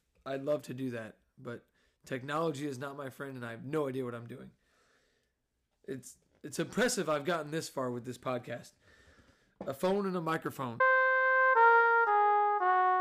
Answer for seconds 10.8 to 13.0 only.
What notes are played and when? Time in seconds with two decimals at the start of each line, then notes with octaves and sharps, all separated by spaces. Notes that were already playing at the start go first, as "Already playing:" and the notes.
Already playing: C5
11.55 A#4
12.07 G#4
12.61 F#4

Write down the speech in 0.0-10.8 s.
I'd love to do that. But technology is not my friend, and I have no idea what I'm doing it's it's impressive I've gotten this far with this podcast. A phone and a microphone.